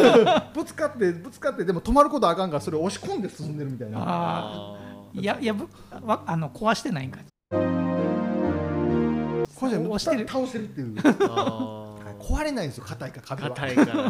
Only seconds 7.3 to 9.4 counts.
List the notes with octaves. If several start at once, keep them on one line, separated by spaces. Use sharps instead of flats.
G2 F3 C4 D#4 C5 D#5
G2 F3 A#3 D#4 C5
F2 D#3 A#3 D4 F4
D#2 D#3 A#3 F4 A#4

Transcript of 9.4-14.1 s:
これじゃ押してる。倒してるっていう壊れないんですよ硬いから壁は。硬いからね。